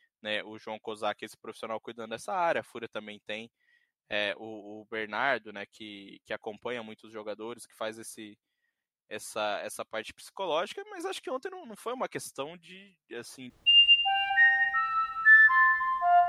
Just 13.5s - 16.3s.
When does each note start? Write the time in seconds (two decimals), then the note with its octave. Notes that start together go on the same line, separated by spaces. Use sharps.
13.67 F7
14.05 G5
14.36 A#6
14.74 E6
15.25 A6
15.49 C6
15.80 C6
16.01 F5